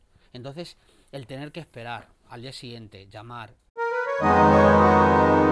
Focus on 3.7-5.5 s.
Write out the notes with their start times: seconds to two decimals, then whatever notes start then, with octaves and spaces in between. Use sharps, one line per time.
3.78 A#4
3.92 B4
4.06 C#5
4.21 F2 D#3 G#3 B3 D#4 D#5
4.50 C#5
4.80 F#4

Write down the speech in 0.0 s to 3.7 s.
Entonces, el tener que esperar al día siguiente, llamar,